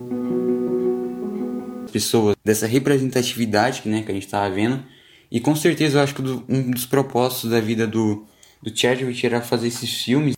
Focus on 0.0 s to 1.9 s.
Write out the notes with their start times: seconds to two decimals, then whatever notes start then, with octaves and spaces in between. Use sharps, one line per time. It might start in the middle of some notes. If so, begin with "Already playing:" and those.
Already playing: B2
0.11 B3
0.30 F#3
0.48 B3
0.67 F#3
0.86 F#4
1.03 F#4
1.22 G#3
1.40 B3
1.59 B3